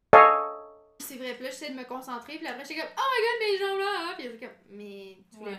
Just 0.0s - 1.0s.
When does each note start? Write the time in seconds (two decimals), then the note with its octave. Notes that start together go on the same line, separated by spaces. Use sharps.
0.13 A4 C#5 D#5 F5 G#5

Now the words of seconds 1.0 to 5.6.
c'est vrai. Puis là, j'essaie de me concentrer, puis après, j'étais comme, oh my god, mes jambes là. hein. Puis j'étais comme, mais tu voulais Ouais.